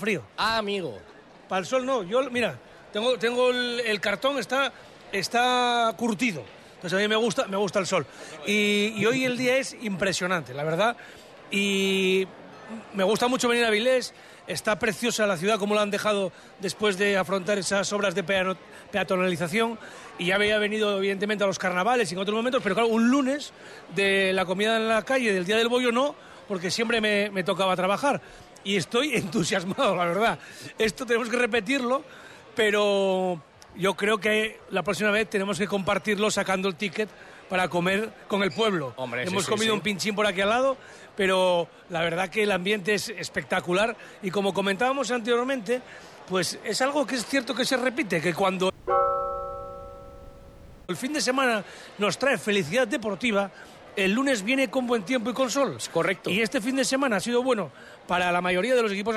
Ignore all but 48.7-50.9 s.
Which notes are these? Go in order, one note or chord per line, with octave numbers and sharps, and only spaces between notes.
F#4 B4 C#5 G5 C#6 E6